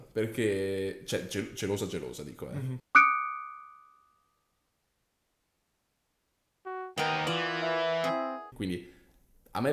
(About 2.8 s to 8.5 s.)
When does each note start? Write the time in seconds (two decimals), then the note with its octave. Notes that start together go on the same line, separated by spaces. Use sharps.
2.95 D6 D#6 F#6 C#7 D7
6.66 F#4
6.98 D#2 B3 D#4 A#4 G5
7.27 E3 F4 D5
7.62 E4
8.04 C4 G#4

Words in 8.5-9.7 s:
Quindi, a me